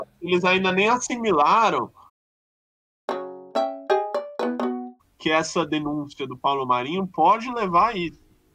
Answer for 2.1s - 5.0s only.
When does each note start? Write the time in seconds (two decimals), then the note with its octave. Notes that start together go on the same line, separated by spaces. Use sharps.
3.09 C#3 F#3
3.55 C#4 E5 G5
3.90 G4 G#4 D#5
4.14 D5
4.39 B3 E4 B4
4.60 B3 F#4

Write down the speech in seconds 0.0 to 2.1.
eles ainda nem assimilaram